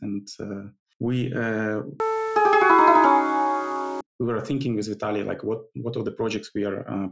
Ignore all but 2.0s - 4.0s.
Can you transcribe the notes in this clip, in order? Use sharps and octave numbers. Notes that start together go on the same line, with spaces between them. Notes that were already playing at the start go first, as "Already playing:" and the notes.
Already playing: A4
G#4
G4
G#4
F#4
E4
D#4
E4
D#4
C#4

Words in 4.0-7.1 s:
we were thinking with Vitali like what what are the projects we are uh,